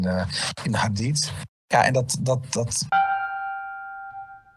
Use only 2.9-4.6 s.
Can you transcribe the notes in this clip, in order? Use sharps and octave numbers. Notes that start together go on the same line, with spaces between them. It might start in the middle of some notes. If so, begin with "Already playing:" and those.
G5 F6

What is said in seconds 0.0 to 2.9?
de, in de Hadith? Ja, en dat, dat, dat,